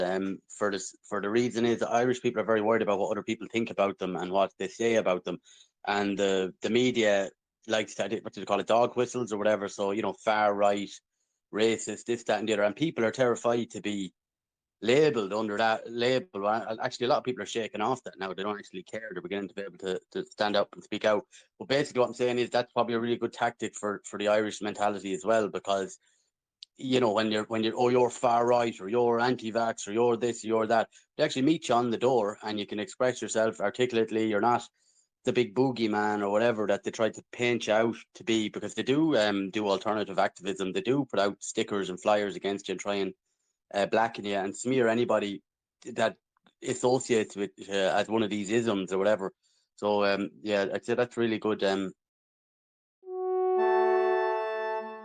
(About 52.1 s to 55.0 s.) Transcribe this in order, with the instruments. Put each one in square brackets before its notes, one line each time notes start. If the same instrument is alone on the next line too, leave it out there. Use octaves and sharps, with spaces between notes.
[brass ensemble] F#4
[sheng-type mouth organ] A3 A5